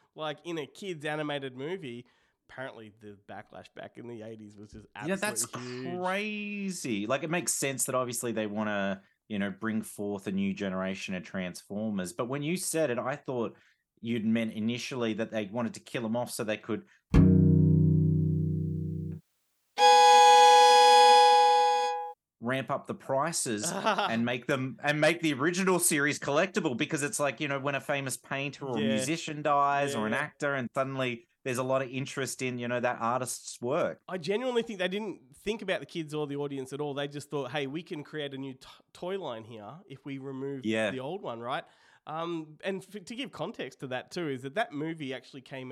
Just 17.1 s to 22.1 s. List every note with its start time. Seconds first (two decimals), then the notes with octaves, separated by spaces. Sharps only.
17.14 F#2 D#3
19.79 B4 G#5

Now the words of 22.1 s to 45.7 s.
ramp up the prices and make them and make the original series collectible because it's like you know when a famous painter or Yeah. musician dies or an actor and suddenly there's a lot of interest in you know that artist's work I genuinely think they didn't think about the kids or the audience at all. They just thought, hey, we can create a new t- toy line here if we remove Yeah. the old one, right? Um, and f- to give context to that too, is that that movie actually came